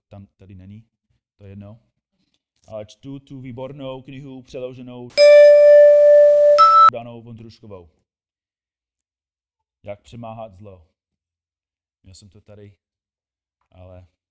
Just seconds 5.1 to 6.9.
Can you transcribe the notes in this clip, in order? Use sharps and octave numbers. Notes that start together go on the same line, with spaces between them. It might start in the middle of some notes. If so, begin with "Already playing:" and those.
D5
E6